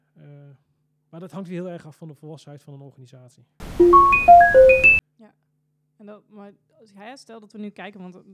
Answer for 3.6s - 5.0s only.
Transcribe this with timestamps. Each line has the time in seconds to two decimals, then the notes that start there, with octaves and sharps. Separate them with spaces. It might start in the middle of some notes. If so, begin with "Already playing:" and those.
3.80 F4
3.93 C#6
4.13 D#7
4.28 F5
4.41 G#6
4.54 C5
4.69 D#7
4.84 E7